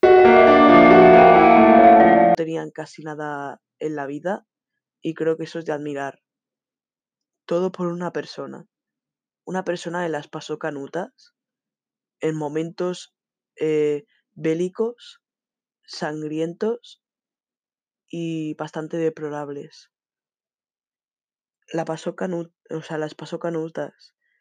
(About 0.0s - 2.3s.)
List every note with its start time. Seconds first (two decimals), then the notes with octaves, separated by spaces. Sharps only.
0.03 F#4 D#5
0.19 D#5
0.25 A#3
0.36 E5
0.47 D4
0.52 E5
0.69 F3 F5
0.85 E5
0.91 F#4
1.02 F5
1.13 A#3 G5
1.34 E4 F5
1.43 F#5
1.51 F5
1.56 A3
1.67 F5
1.78 C#4
1.84 F5
2.00 F3 D5